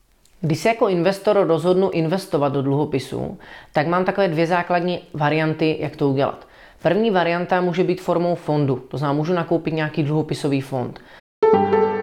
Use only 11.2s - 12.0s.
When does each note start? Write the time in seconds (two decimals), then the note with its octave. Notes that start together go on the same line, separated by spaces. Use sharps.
11.43 A4
11.53 G2 G4
11.73 A4